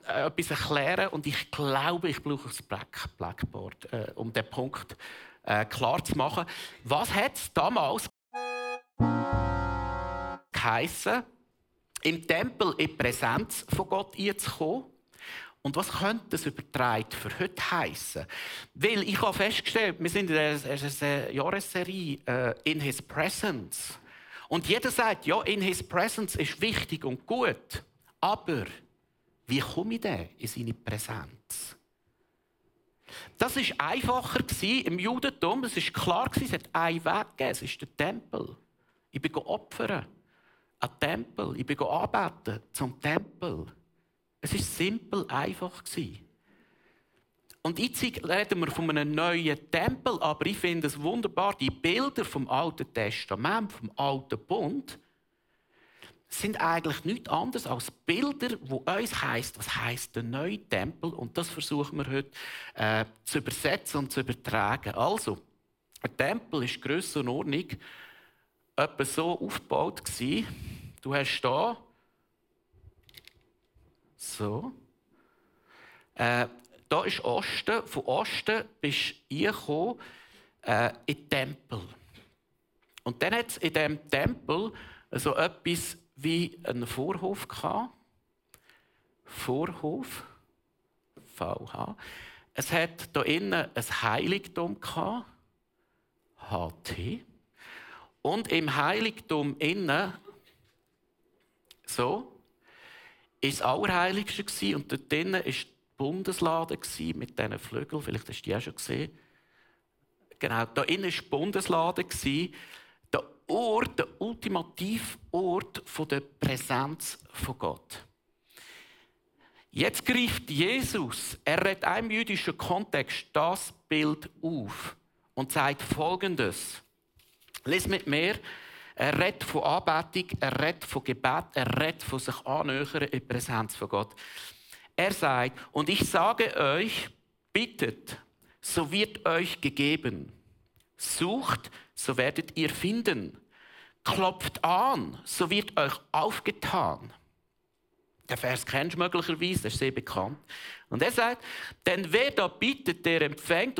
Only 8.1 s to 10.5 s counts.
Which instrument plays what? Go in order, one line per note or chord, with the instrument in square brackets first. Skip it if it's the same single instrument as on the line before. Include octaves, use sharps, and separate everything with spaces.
[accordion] B3 G#5
[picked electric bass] A#2 A#3 D4 [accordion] F3 F#3 C#4
[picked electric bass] B1 G#2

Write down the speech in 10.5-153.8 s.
geheissen, im Tempel in die Präsenz von Gott einzukommen? Und was könnte das übertragen für heute heißen? Weil ich habe festgestellt, wir sind in einer Jahresserie äh, in His Presence. Und jeder sagt, ja, in His Presence ist wichtig und gut. Aber wie komme ich denn in seine Präsenz? Das war einfacher im Judentum. Es war klar, es hat einen Weg gegeben. Es ist der Tempel. Ich bin opfern. An Tempel. Ich bin anbeten zum Tempel. Es war simpel, einfach. Und jetzt reden wir von einem neuen Tempel, aber ich finde es wunderbar, die Bilder vom Alten Testament, vom Alten Bund, sind eigentlich nichts anderes als Bilder, wo uns heißt, was heißt der neue Tempel und das versuchen wir heute äh, zu übersetzen und zu übertragen. Also, ein Tempel ist Grössenordnung etwa so aufgebaut gewesen. Du hast da So. Äh, da ist Osten. Von Osten bist du äh, in den Tempel. Und dann hat es in diesem Tempel so etwas wie einen Vorhof gehabt. Vorhof. VH. Es hat hier innen ein Heiligtum gehabt. HT. Und im Heiligtum innen, so, ist das Allerheiligste und dort drinnen war die Bundeslade mit diesen Flügeln. Vielleicht hast du die auch schon gesehen. Genau, da innen war die Bundeslade, der Ort, der ultimative Ort der Präsenz von Gott. Jetzt greift Jesus, er redet einem jüdischen Kontext das Bild auf und sagt Folgendes. Lies mit mir. Er redet von Anbetung, er redet von Gebet, er redet von sich annähern in Präsenz von Gott. Er sagt, und ich sage euch, bittet, so wird euch gegeben. Sucht, so werdet ihr finden. Klopft an, so wird euch aufgetan. Der Vers kennst du möglicherweise, der ist sehr bekannt. Und er sagt, denn wer da bittet, der empfängt,